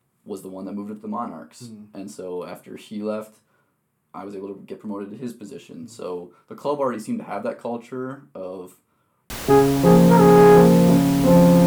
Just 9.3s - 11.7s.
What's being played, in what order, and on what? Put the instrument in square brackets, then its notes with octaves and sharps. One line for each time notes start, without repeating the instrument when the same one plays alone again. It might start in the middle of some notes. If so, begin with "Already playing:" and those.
[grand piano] C#3 [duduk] G#4
[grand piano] F3 A#3 [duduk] G#4
[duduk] A#4
[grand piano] C#3 [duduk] G#4
[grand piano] F3 A#3
C#3
F3 C4